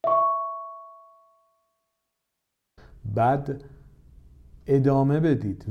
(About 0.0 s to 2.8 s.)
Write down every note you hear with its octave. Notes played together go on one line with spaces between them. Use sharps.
E5 C#6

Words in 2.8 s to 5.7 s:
بد ادامه بدید.